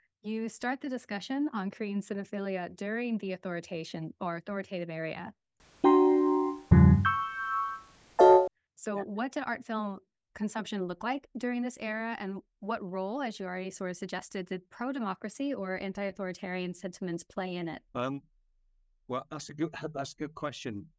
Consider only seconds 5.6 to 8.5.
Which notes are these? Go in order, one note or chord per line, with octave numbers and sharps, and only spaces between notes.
D4 F#4 G5 A#5 C6
E2 G2 A#2 C#3 F3 G3
C#6 E6 G6
F#4 A4 C#5 D#5 F5 A5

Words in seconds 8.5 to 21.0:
So, yeah. what did art film consumption look like during this era, and what role, as you already sort of suggested, did pro democracy or anti authoritarian sentiments play in it? Um, well, that's a good that's a good question.